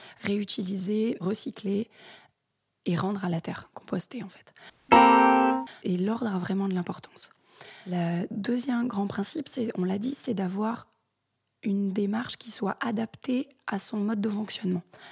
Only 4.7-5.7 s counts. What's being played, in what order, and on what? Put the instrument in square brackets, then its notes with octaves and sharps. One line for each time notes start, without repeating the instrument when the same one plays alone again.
[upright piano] A#3 [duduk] C4 [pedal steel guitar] G4 A4 [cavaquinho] A#5 B5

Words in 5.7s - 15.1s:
Et l'ordre a vraiment de l'importance. Le deuxième grand principe, c'est, on l'a dit, c'est d'avoir une démarche qui soit adaptée à son mode de fonctionnement.